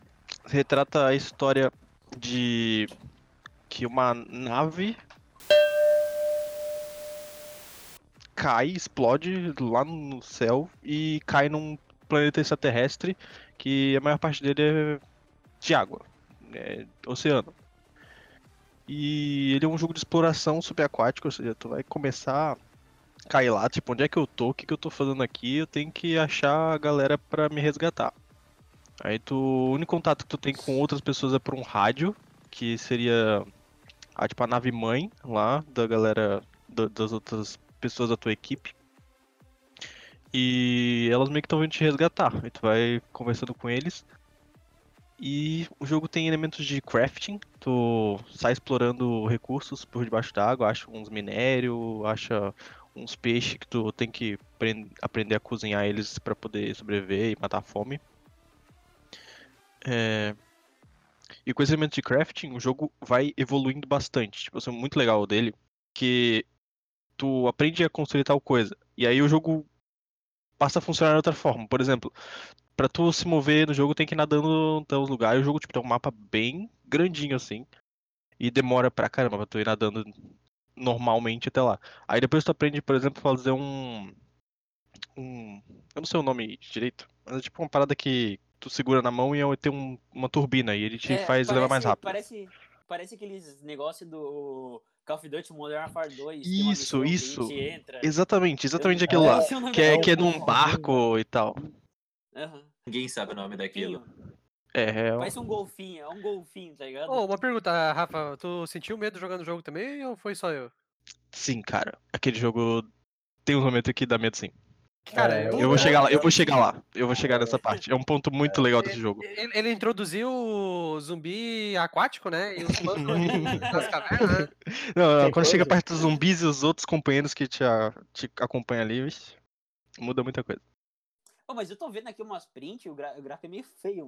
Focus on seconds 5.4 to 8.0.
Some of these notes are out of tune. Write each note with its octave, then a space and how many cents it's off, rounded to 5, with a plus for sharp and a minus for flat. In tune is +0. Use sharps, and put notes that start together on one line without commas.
D5 +30